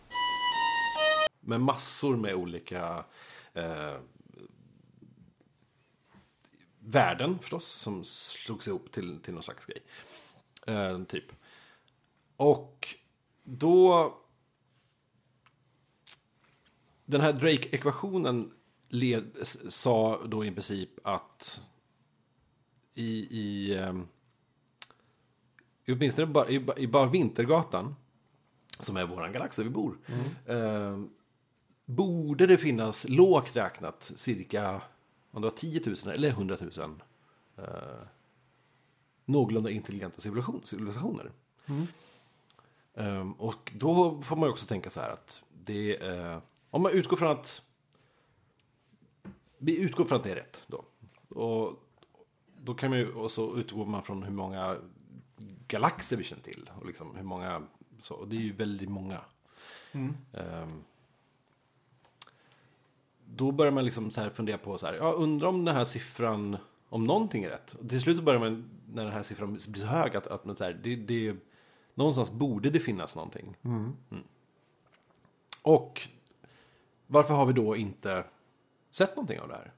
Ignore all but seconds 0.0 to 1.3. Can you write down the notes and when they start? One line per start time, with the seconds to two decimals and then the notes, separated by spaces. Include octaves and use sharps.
0.12 B5
0.54 A#5
0.97 D#5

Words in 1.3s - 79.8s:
Med massor med olika eh, värden förstås, som slogs ihop till, till någon slags grej. Eh, typ. Och då... Den här Drake-ekvationen sa då i princip att i, i, i åtminstone bara, i, i bara Vintergatan, som är våran galax där vi bor, ehm, borde det finnas lågt räknat cirka om det var 10 000 eller 100 000 eh, någorlunda intelligenta civilisation, civilisationer. Ehm, och då får man ju också tänka så här att det eh, om man utgår från att vi utgår från att det är rätt då. Och då kan man ju, och så utgår man från hur många galaxer vi känner till. Och liksom hur många, så, och det är ju väldigt många. Ehm, då börjar man liksom så här fundera på så här, ja, undrar om den här siffran, om någonting är rätt. Och till slut börjar man, när den här siffran blir så hög, att, att man så här, det, det, någonstans borde det finnas någonting. Mm. Och varför har vi då inte sett någonting av det här?